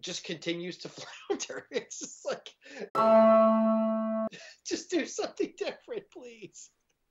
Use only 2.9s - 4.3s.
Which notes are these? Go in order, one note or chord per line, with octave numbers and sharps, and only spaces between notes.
A3 E6